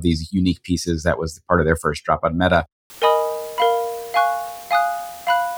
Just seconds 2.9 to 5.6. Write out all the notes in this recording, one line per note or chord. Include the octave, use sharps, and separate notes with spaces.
A#4 D#5 G#5 B5 D#6
A#4 F5 B5
F5 G#5 C#6 F#6
F5 G#5 D#6 F#6
F5 B5 F#6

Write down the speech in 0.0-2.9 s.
these unique pieces that was part of their first drop on Meta,